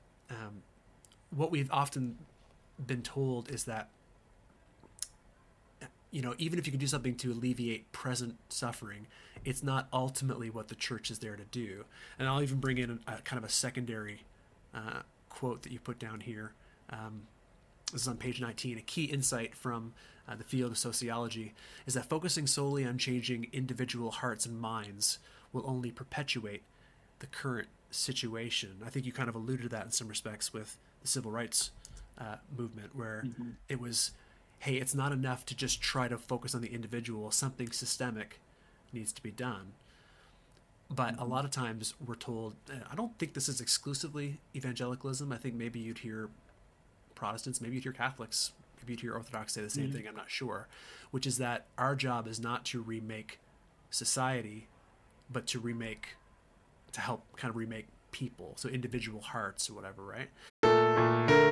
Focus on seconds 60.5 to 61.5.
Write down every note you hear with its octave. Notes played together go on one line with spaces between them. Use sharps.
A#2 A3 A4
A#2 A3
D3 A3 A#4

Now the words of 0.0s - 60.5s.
um, what we've often been told is that you know even if you can do something to alleviate present suffering it's not ultimately what the church is there to do. And i'll even bring in a, a kind of a secondary uh, quote that you put down here um, this is on page 19, a key insight from uh, the field of sociology is that focusing solely on changing individual hearts and minds will only perpetuate the current situation. I think you kind of alluded to that in some respects with the civil rights uh, movement, where mm-hmm. it was, hey, it's not enough to just try to focus on the individual, something systemic needs to be done. But mm-hmm. a lot of times we're told, I don't think this is exclusively evangelicalism. I think maybe you'd hear Protestants, maybe you'd hear Catholics, maybe you'd hear Orthodox, say the same mm-hmm. thing. I'm not sure. Which is that our job is not to remake society, but to remake, to help kind of remake people, so individual hearts or whatever, right?